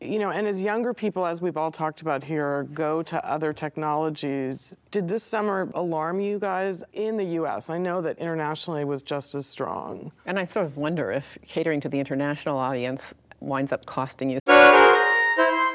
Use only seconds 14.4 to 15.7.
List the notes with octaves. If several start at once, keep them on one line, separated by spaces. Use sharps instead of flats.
D4 F#4 B4 C#5 C#6 F6
F#4 G#4 A#4 C5
A#5
E4 C5
C6